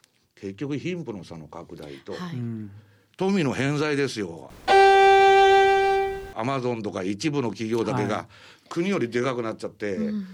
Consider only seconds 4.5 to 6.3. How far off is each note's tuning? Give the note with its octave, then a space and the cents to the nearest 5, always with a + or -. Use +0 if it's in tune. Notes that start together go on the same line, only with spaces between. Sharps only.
G4 -5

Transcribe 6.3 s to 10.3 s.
アマゾンとか一部の企業だけが国よりでかくなっちゃって、はい